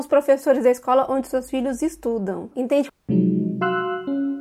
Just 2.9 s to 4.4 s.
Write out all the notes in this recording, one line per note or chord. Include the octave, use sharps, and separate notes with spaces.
C3 F3 F#3 G#3 D#4
F#4 F5 C6 E6 F#6
C#4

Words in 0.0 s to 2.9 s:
os professores da escola onde seus filhos estudam. Entende